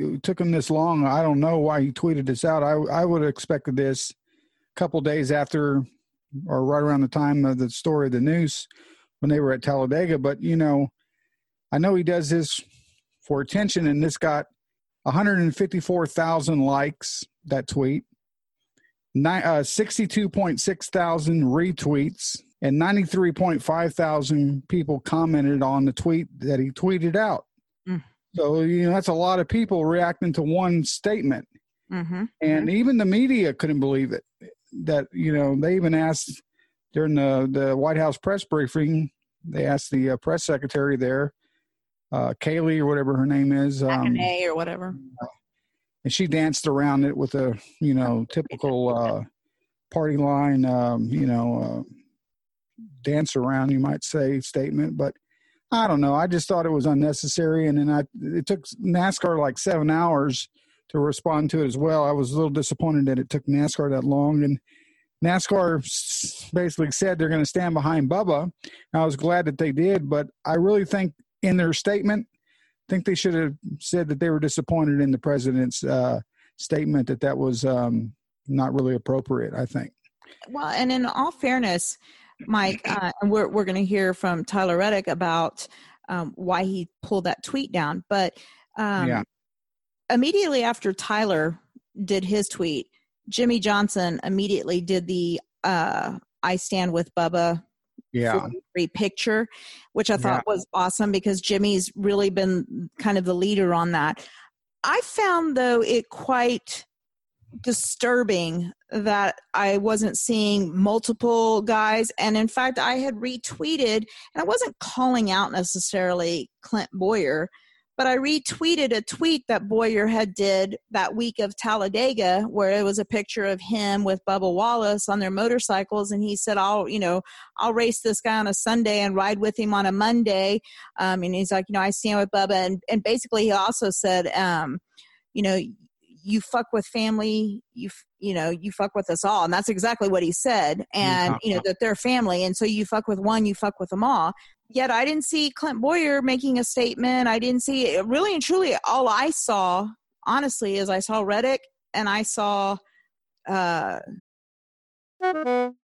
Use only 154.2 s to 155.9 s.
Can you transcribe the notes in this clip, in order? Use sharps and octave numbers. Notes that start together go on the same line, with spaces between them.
F#4
D#4
B3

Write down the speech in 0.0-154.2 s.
took him this long. I don't know why he tweeted this out. I I would have expected this couple days after or right around the time of the story of the news when they were at Talladega. But, you know, I know he does this for attention, and this got 154,000 likes, that tweet, uh, 62.6 thousand retweets, and 93.5 thousand people commented on the tweet that he tweeted out. Mm. So, you know, that's a lot of people reacting to one statement. Mm-hmm. And mm-hmm. even the media couldn't believe it that you know they even asked during the the White House press briefing. They asked the uh, press secretary there, uh, Kayleigh or whatever her name is, um, or whatever, and she danced around it with a you know typical uh, party line, um, you know, uh, dance around you might say statement, but. I don't know. I just thought it was unnecessary, and then I it took NASCAR like seven hours to respond to it as well. I was a little disappointed that it took NASCAR that long, and NASCAR basically said they're going to stand behind Bubba. I was glad that they did, but I really think in their statement, I think they should have said that they were disappointed in the president's uh, statement that that was um, not really appropriate. I think. Well, and in all fairness, Mike, uh, and we're we're going to hear from Tyler Reddick about um, why he pulled that tweet down, but um, yeah immediately after Tyler did his tweet, Jimmie Johnson immediately did the uh, I stand with Bubba yeah. picture, which I thought yeah. was awesome because Jimmie's really been kind of the leader on that. I found though it quite disturbing that I wasn't seeing multiple guys. And in fact, I had retweeted, and I wasn't calling out necessarily Clint Bowyer, but I retweeted a tweet that Bowyer had did that week of Talladega, where it was a picture of him with Bubba Wallace on their motorcycles, and he said, "I'll, you know, I'll race this guy on a Sunday and ride with him on a Monday." Um, and he's like, "You know, I stand with Bubba," and and basically he also said, um, "You know." You fuck with family, you you know, you fuck with us all, and that's exactly what he said. And you know that they're family, and so you fuck with one, you fuck with them all yet I didn't see Clint Bowyer making a statement. I didn't see really and truly all I saw, honestly, is I saw Reddick and I saw uh,